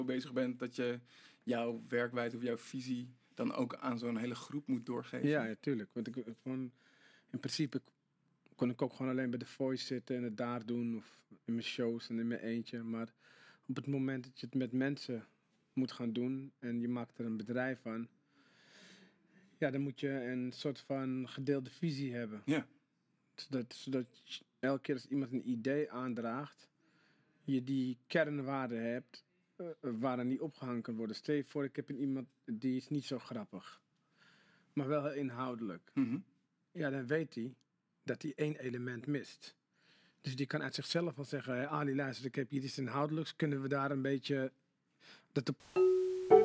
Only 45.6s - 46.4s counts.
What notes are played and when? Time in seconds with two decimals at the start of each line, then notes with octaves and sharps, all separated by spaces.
45.76 F#4
46.30 G4 A4 F#5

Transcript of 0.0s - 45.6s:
bezig bent dat je jouw werkwijze of jouw visie dan ook aan zo'n hele groep moet doorgeven? Ja, natuurlijk. Want ik, gewoon, in principe kon ik ook gewoon alleen bij The Voice zitten en het daar doen. Of in mijn shows en in mijn eentje. Maar op het moment dat je het met mensen moet gaan doen en je maakt er een bedrijf van. Ja, dan moet je een soort van gedeelde visie hebben. Ja. Zodat, zodat je- elke keer als iemand een idee aandraagt, je die kernwaarden hebt eh, waaraan die opgehangen kan worden. Stel je voor, ik heb een iemand die is niet zo grappig, maar wel heel inhoudelijk. Mhm. Ja, dan weet hij dat hij één element mist. Dus die kan uit zichzelf wel zeggen, hey, Ali luister, ik heb hier iets inhoudelijks, kunnen we daar een beetje dat op